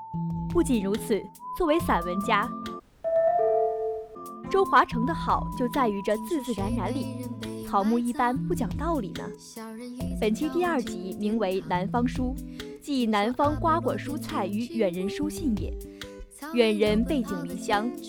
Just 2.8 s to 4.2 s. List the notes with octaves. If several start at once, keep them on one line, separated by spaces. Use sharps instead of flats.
E5
E5
F5
A4